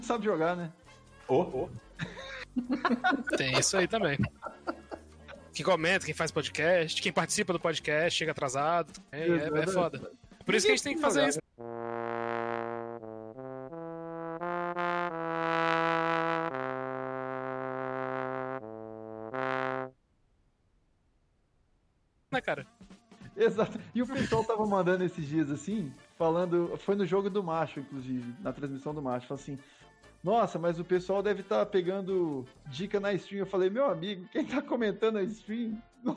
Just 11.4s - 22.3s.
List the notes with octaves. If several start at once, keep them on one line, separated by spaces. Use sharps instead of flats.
A#2
A2
C3
E3
F3
F3
E3
C3
A2
C3